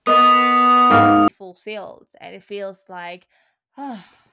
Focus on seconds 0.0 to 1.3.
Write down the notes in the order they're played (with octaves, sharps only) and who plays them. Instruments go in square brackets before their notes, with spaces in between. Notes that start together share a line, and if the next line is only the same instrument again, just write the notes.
[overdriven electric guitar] B3 [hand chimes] A#4 D#5 [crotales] D#6
[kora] G#2 A#3 G5 [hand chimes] D#4 A#4 F6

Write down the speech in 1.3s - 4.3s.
fulfilled and it feels like, oh,